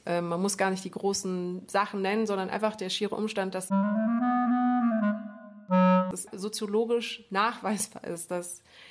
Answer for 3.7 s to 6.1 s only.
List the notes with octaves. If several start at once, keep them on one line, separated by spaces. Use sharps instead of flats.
G3
G#3
A3
A#3
B3
A#3
B3
A#3
A3
G#3
F#3